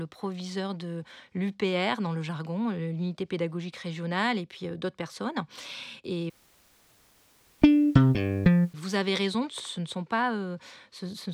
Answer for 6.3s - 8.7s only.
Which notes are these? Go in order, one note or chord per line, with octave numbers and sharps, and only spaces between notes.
D4
C3
G2
F3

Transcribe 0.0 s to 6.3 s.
le proviseur de l'UPR dans le jargon, euh, l'unité pédagogique régionale, et puis d'autres personnes. Et